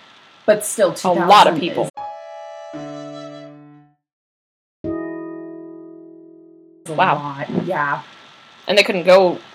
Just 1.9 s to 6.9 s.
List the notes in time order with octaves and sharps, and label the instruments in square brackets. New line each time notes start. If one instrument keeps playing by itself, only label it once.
[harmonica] D5 E5 [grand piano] G#5
[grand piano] D3
[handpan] E4 F#4 G#4 D#5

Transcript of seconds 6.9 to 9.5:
a Wow. lot. Yeah. And they couldn't go